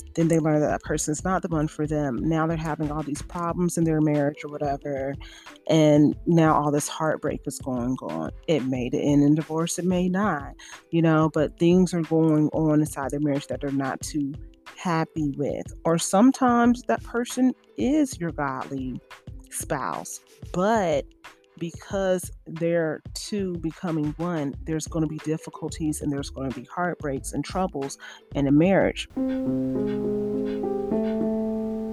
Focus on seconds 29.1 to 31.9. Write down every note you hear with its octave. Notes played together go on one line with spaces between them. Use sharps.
C4
C3
G#3
G#3
C4
G4
A3
A3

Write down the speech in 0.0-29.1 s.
then they learn that that person is not the one for them. Now they're having all these problems in their marriage or whatever. And now all this heartbreak is going on. It may end in divorce, it may not, you know, but things are going on inside their marriage that they're not too happy with. Or sometimes that person is your godly spouse, but because they're two becoming one, there's going to be difficulties and there's going to be heartbreaks and troubles in a marriage.